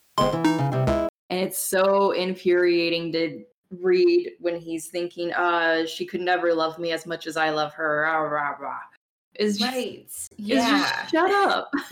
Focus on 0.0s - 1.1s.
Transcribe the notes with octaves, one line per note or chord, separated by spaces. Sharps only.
G1 G#3 B3 C4 C6
E3
D#4
C#3
C3 G3
C#2 G#3 E4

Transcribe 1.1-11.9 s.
And it's so infuriating to read when he's thinking, uh, she could never love me as much as I love her. Rah, rah, rah. Is just, Right. Yeah. just shut up.